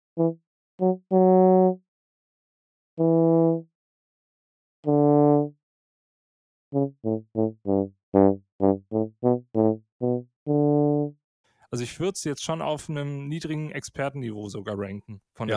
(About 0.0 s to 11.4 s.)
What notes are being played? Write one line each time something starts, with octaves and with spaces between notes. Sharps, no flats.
E3
F#3
F#3
E3
D3
C#3
A2
A2
G2
G2
G2
A2
B2
A2
B2
D3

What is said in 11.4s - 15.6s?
also ich würde es jetzt schon auf einem niedrigen Expertenniveau sogar ranken von ja.